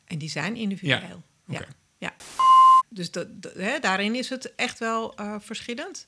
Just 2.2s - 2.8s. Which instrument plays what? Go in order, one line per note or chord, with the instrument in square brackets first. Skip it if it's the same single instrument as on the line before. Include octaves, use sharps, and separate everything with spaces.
[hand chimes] C6